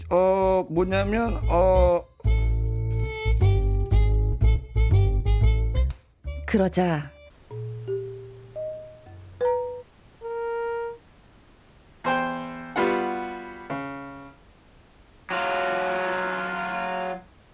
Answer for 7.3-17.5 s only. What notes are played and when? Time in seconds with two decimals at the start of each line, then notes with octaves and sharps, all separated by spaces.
7.51 A#2
7.88 G4
8.56 D#5
9.06 F#2
9.41 B4 A#5
10.23 A#4
12.04 E2 C5 G5
12.76 G3 B3 F4 F#4 F#5
13.70 C#3
15.30 F#3 F4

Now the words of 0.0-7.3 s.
어, 뭐냐면, 어. 그러자